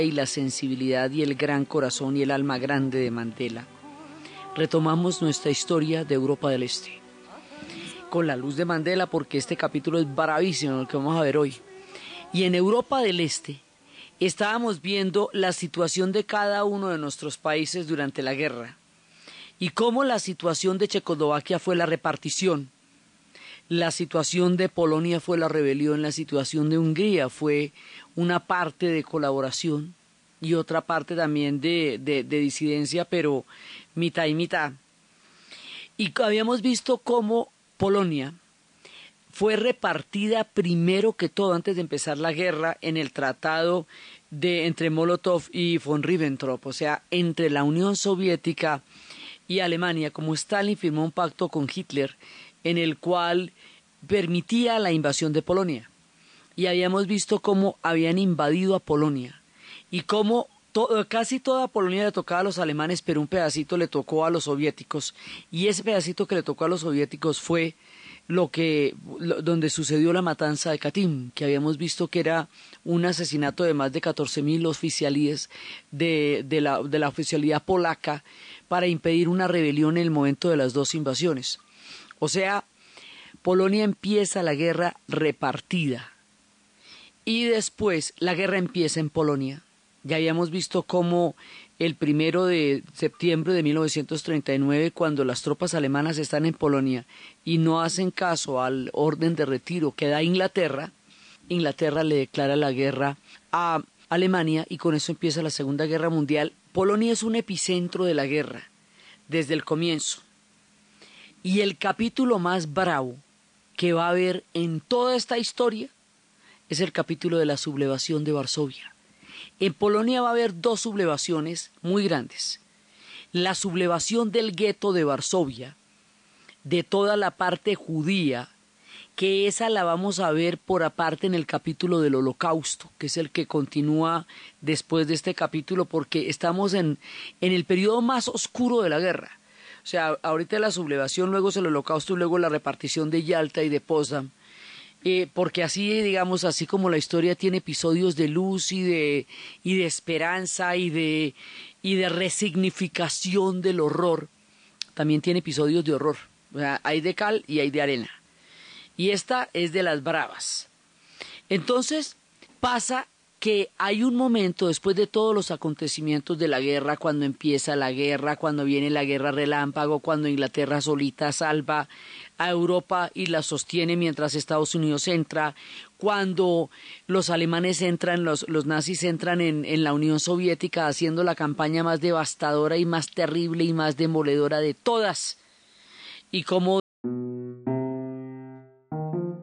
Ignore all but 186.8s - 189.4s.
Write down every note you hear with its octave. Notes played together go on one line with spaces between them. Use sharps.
B2
C3
D#3
F3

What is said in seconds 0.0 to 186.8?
y la sensibilidad y el gran corazón y el alma grande de Mandela, retomamos nuestra historia de Europa del Este con la luz de Mandela porque este capítulo es bravísimo el que vamos a ver hoy. Y en Europa del Este estábamos viendo la situación de cada uno de nuestros países durante la guerra y cómo la situación de Checoslovaquia fue la repartición, la situación de Polonia fue la rebelión, la situación de Hungría fue una parte de colaboración y otra parte también de, de disidencia, pero mitad y mitad. Y habíamos visto cómo Polonia fue repartida primero que todo antes de empezar la guerra en el tratado de entre Molotov y von Ribbentrop, o sea, entre la Unión Soviética y Alemania, como Stalin firmó un pacto con Hitler en el cual permitía la invasión de Polonia. Y habíamos visto cómo habían invadido a Polonia y cómo casi toda Polonia le tocaba a los alemanes, pero un pedacito le tocó a los soviéticos. Y ese pedacito que le tocó a los soviéticos fue lo que donde sucedió la matanza de Katyn, que habíamos visto que era un asesinato de más de 14.000 oficialíes de, de, la, de la oficialidad polaca para impedir una rebelión en el momento de las dos invasiones. O sea, Polonia empieza la guerra repartida y después la guerra empieza en Polonia ya habíamos visto cómo el primero de septiembre de 1939, cuando las tropas alemanas están en Polonia y no hacen caso al orden de retiro que da Inglaterra, Inglaterra le declara la guerra a Alemania y con eso empieza la Segunda Guerra Mundial. Polonia es un epicentro de la guerra desde el comienzo. Y el capítulo más bravo que va a haber en toda esta historia es el capítulo de la sublevación de Varsovia. En Polonia va a haber dos sublevaciones muy grandes. La sublevación del gueto de Varsovia, de toda la parte judía que esa la vamos a ver por aparte en el capítulo del holocausto, que es el que continúa después de este capítulo, porque estamos en, en el periodo más oscuro de la guerra. O sea, ahorita la sublevación, luego es el holocausto y luego la repartición de Yalta y de Potsdam. Eh, porque así, digamos, así como la historia tiene episodios de luz y de, y de esperanza y de, y de resignificación del horror, también tiene episodios de horror. O sea, hay de cal y hay de arena. Y esta es de las bravas. Entonces pasa que hay un momento después de todos los acontecimientos de la guerra, cuando empieza la guerra, cuando viene la guerra relámpago, cuando Inglaterra solita salva a Europa y la sostiene mientras Estados Unidos entra, cuando los alemanes entran, los, los nazis entran en, en la Unión Soviética haciendo la campaña más devastadora y más terrible y más demoledora de todas, y como